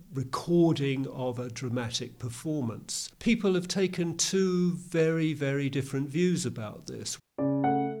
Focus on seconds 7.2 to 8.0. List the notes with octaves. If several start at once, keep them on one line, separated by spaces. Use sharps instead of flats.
C#3 D5
A3 F#5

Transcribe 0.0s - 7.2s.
recording of a dramatic performance. People have taken two very, very different views about this.